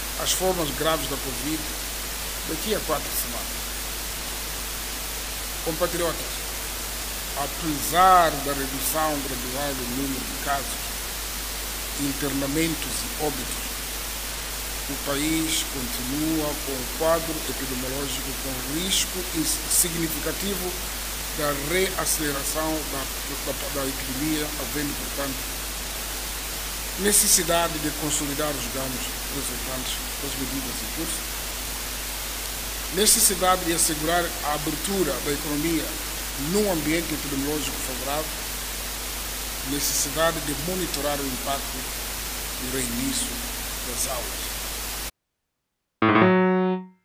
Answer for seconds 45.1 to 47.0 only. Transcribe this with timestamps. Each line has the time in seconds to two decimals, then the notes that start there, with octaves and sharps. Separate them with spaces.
46.02 A2
46.08 G#2
46.15 A2
46.22 F#3